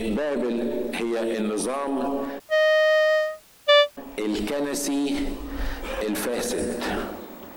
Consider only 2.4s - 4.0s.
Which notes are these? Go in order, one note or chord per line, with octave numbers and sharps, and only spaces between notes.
D#5
D5